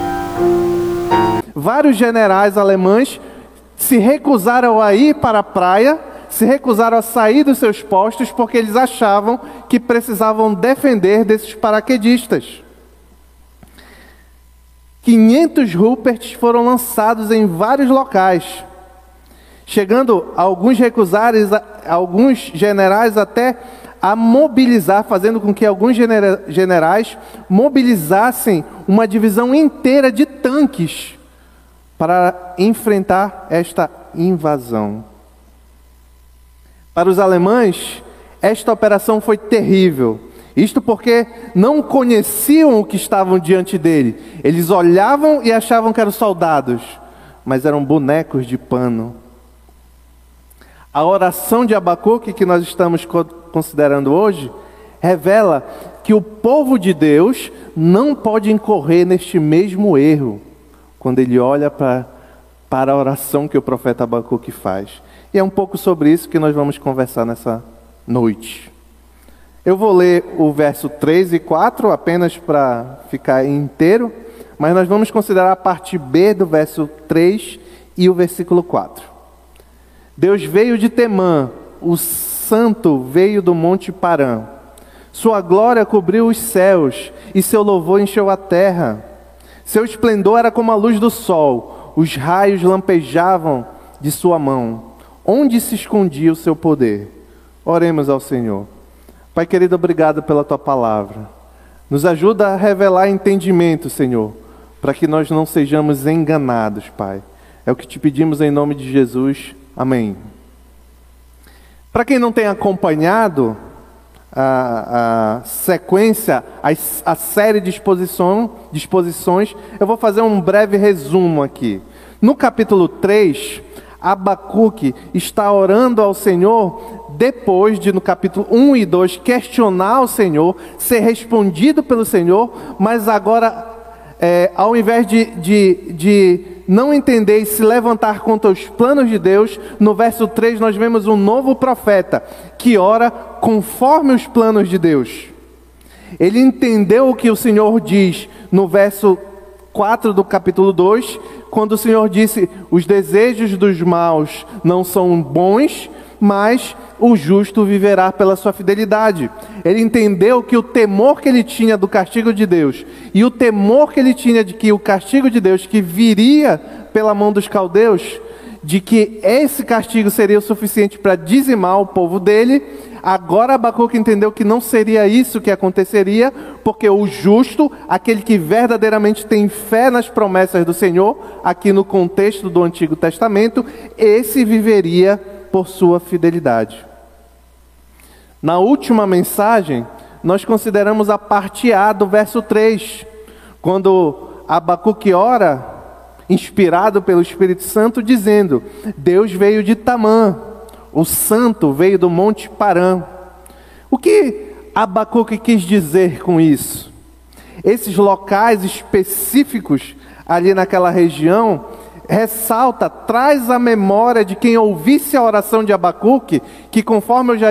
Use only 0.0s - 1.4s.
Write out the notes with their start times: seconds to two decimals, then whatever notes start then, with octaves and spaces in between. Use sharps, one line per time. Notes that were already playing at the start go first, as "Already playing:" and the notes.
Already playing: G2 F3 G5
0.36 A#2 F3
1.11 A2 F3 A#5